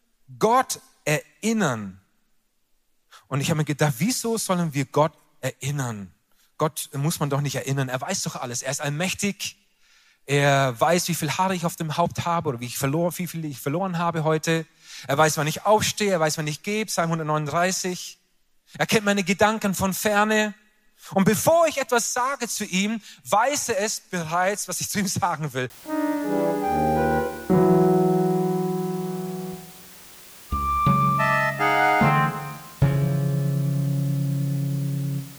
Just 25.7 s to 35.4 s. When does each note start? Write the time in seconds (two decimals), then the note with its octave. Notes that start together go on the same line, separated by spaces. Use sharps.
25.88 D4 D#4
26.25 E3 G3 G#4
26.62 D#2 G5
26.95 F4 B4
27.50 E3 F#3
30.52 C#2 D6
30.86 C#3 F#3 G#3
31.19 D#5 E5 A5
31.59 D#4 G#4 F5 F#5
32.01 D3 E3 A3 C4
32.82 C#3 E3 F3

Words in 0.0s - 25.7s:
Gott erinnern. Und ich habe mir gedacht, wieso sollen wir Gott erinnern? Gott muss man doch nicht erinnern. Er weiß doch alles. Er ist allmächtig. Er weiß, wie viel Haare ich auf dem Haupt habe oder wie, ich verlor, wie viel ich verloren habe heute. Er weiß, wann ich aufstehe. Er weiß, wann ich gebe. Psalm 139. Er kennt meine Gedanken von ferne. Und bevor ich etwas sage zu ihm, weiß er es bereits, was ich zu ihm sagen will.